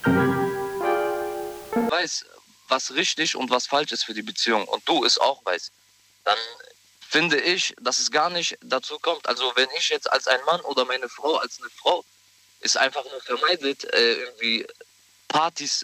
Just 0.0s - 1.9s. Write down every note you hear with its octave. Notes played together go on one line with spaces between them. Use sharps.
F#2 C3 A#4 A#5 F6 G6
G4 B5 G#6
F4 G#4 D5 G5
A#3 A4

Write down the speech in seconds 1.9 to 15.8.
weiß, was richtig und was falsch ist für die Beziehung und du es auch weißt, dann finde ich, dass es gar nicht dazu kommt. Also wenn ich jetzt als ein Mann oder meine Frau als eine Frau es einfach nur vermeidet, äh, irgendwie Partys